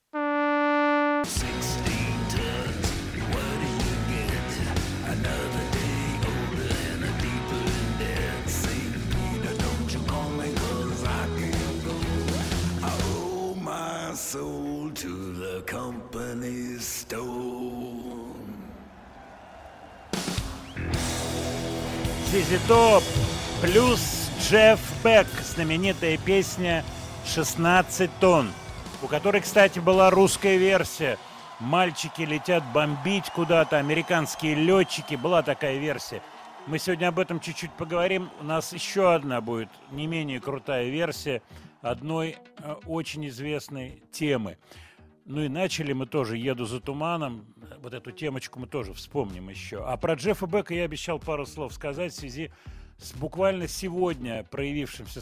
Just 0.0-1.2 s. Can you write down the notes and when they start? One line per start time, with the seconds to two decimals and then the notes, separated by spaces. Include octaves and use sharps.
0.16 D4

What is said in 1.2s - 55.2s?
16 tons. What do you get? Another day older and a deeper in debt. St. Peter, don't you call me 'cause I can't go. I owe my soul to the company store. Зизи Топ плюс Джефф Бек, знаменитая песня «16 тонн», у которой, кстати, была русская версия. Мальчики летят бомбить куда-то, американские летчики, была такая версия. Мы сегодня об этом чуть-чуть поговорим. У нас еще одна будет не менее крутая версия одной э, очень известной темы. Ну и начали мы тоже «Еду за туманом». Вот эту темочку мы тоже вспомним еще. А про Джеффа Бека я обещал пару слов сказать в связи с буквально сегодня проявившимся